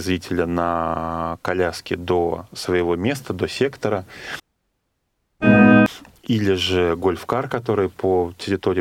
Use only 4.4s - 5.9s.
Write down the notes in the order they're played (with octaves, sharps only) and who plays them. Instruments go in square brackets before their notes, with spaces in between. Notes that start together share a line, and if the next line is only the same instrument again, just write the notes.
[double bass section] A#2 G#3 B3 [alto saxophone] D#4